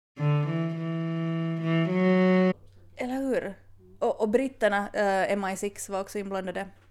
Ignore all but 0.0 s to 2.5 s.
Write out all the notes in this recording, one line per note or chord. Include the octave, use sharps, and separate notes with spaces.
D3
E3
E3
E3
F#3